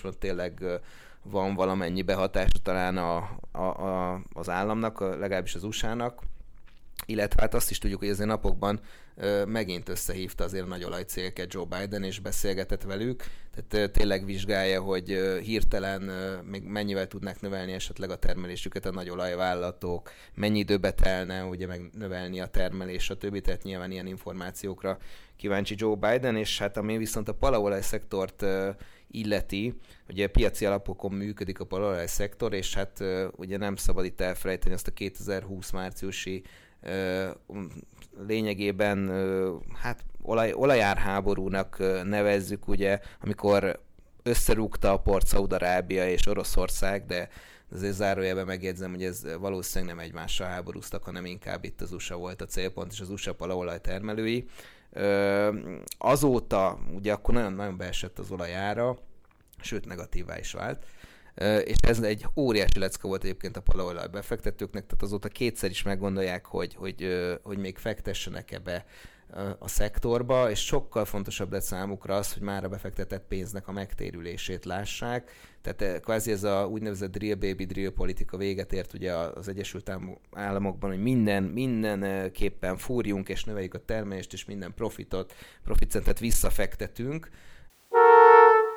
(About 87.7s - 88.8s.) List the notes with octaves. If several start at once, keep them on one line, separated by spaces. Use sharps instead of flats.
F#4 A4 A#4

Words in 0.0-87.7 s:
mert tényleg van valamennyi behatása talán a, a, a, az államnak, legalábbis az USA-nak, illetve hát azt is tudjuk, hogy azért napokban ö, megint összehívta azért a nagy olajcégeket Joe Biden, és beszélgetett velük, tehát ö, tényleg vizsgálja, hogy ö, hirtelen ö, még mennyivel tudnak növelni esetleg a termelésüket a nagy olajvállalatok, mennyi időbe telne ugye meg növelni a termelés, stb. Tehát nyilván ilyen információkra kíváncsi Joe Biden, és hát ami viszont a palaolaj szektort ö, illeti, ugye piaci alapokon működik a palaolaj szektor, és hát ö, ugye nem szabad itt elfelejteni azt a 2020 márciusi lényegében hát olaj, olajárháborúnak nevezzük, ugye, amikor összerúgta a port Szaudarábia és Oroszország, de azért zárójelben megjegyzem, hogy ez valószínűleg nem egymással háborúztak, hanem inkább itt az USA volt a célpont, és az USA palaolaj termelői. Azóta, ugye akkor nagyon-nagyon beesett az olajára, sőt negatívá is vált és ez egy óriási lecke volt egyébként a palaolaj befektetőknek, tehát azóta kétszer is meggondolják, hogy, hogy, hogy még fektessenek ebbe a szektorba, és sokkal fontosabb lett számukra az, hogy már a befektetett pénznek a megtérülését lássák. Tehát kvázi ez a úgynevezett drill baby drill politika véget ért ugye az Egyesült Államokban, hogy minden, mindenképpen fúrjunk és növeljük a termelést, és minden profitot, proficentet visszafektetünk